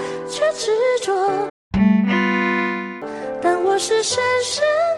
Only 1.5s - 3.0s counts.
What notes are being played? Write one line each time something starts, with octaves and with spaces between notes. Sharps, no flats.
G3 A3
B3 F4